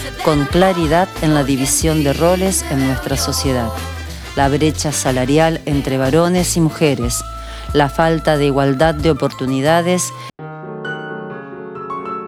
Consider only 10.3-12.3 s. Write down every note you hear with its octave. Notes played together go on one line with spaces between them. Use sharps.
D#3
F#3 A3
D#3 F#6
F#3 A3
C#3
F#3 A3
C#3 E6
C#6
F#3 A3
E6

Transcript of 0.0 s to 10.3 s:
con claridad en la división de roles en nuestra sociedad. La brecha salarial entre varones y mujeres, la falta de igualdad de oportunidades